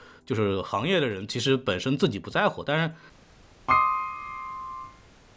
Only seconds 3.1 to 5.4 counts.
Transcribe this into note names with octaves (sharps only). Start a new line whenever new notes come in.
C6 D6 D#6 C7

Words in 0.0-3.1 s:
就是行业的人其实本身自己不在乎，但是